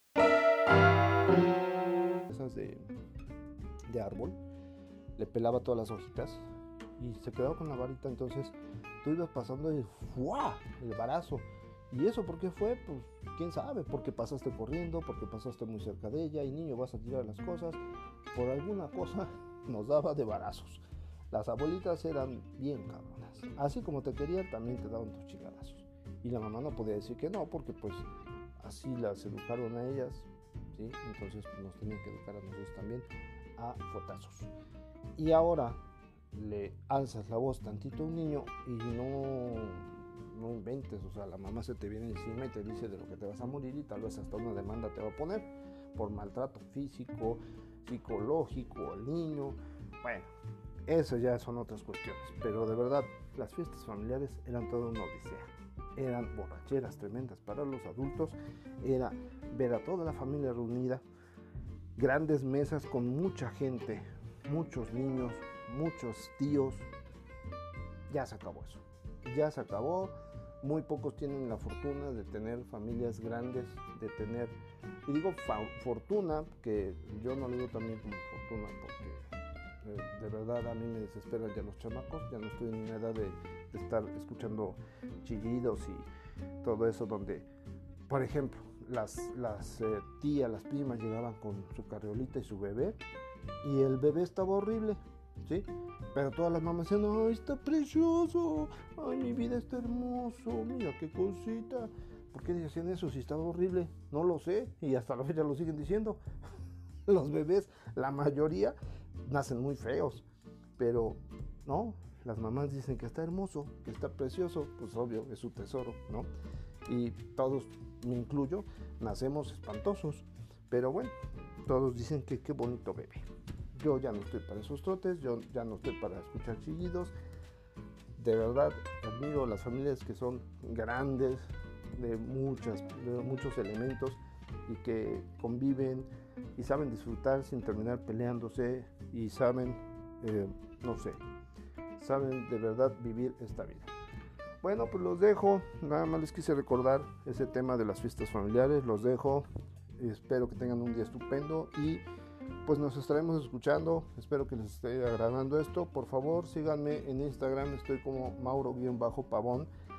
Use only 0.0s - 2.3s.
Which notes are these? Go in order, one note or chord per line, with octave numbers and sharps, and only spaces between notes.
D4 A#4 E5
G2 E3 E4 F5 F6
F3 F#3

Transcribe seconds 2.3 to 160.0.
esas de, de árbol, le pelaba todas las hojitas y se quedaba con la varita. Entonces tú ibas pasando y ¡fua! El barazo. ¿Y eso por qué fue? Pues quién sabe, porque pasaste corriendo, porque pasaste muy cerca de ella y niño vas a tirar las cosas. Por alguna cosa nos daba de barazos. Las abuelitas eran bien cabronas. Así como te querían, también te daban tus chingadazos. Y la mamá no podía decir que no, porque pues así las educaron a ellas, ¿sí? Entonces pues, nos tenían que educar a nosotros también a fotazos. Y ahora le alzas la voz tantito a un niño y no, no inventes, o sea, la mamá se te viene encima y te dice de lo que te vas a morir y tal vez hasta una demanda te va a poner por maltrato físico, psicológico al niño. Bueno, eso ya son otras cuestiones, pero de verdad las fiestas familiares eran todo una odisea. Eran borracheras tremendas para los adultos, era ver a toda la familia reunida, grandes mesas con mucha gente, muchos niños, muchos tíos. Ya se acabó eso. Ya se acabó. Muy pocos tienen la fortuna de tener familias grandes, de tener, y digo fortuna, que yo no lo digo también como fortuna, porque de verdad a mí me desesperan ya los chamacos, ya no estoy en una edad de, estar escuchando chillidos y todo eso, donde, por ejemplo, las, las eh, tías, las primas llegaban con su carriolita y su bebé, y el bebé estaba horrible, ¿sí? Pero todas las mamás decían, ay, está precioso, ay, mi vida está hermoso, mira qué cosita. ¿Por qué decían eso si estaba horrible? No lo sé, y hasta la fecha lo siguen diciendo. Los bebés, la mayoría, nacen muy feos, pero no, las mamás dicen que está hermoso, que está precioso, pues obvio, es su tesoro, ¿no? Y todos, me incluyo, nacemos espantosos, pero bueno, todos dicen que qué bonito bebé. Yo ya no estoy para esos trotes, yo ya no estoy para escuchar chillidos. De verdad, admiro las familias que son grandes, de, muchas, de muchos elementos y que conviven y saben disfrutar sin terminar peleándose y saben, eh, no sé, saben de verdad vivir esta vida. Bueno, pues los dejo, nada más les quise recordar ese tema de las fiestas familiares, los dejo, espero que tengan un día estupendo y pues nos estaremos escuchando. Espero que les esté agradando esto. Por favor, síganme en Instagram, estoy como Mauro-Pavón.